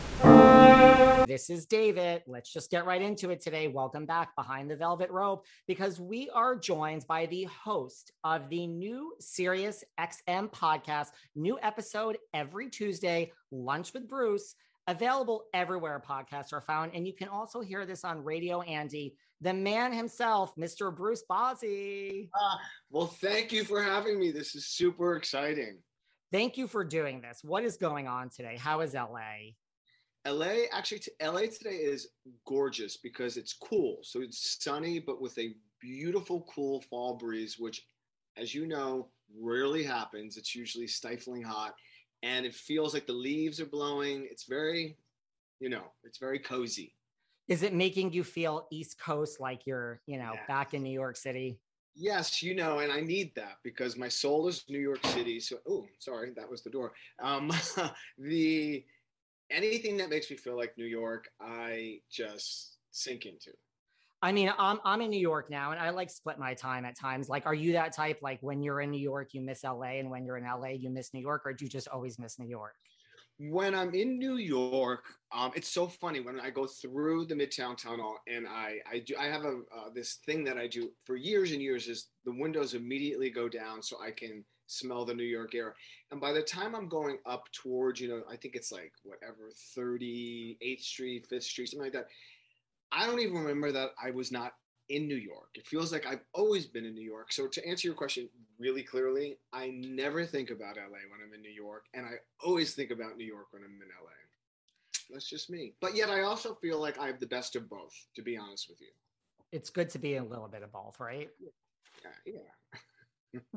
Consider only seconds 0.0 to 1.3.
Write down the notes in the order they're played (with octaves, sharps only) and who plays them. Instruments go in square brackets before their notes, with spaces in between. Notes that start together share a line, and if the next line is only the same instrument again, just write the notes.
[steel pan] D3 A3 A#3 [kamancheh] C4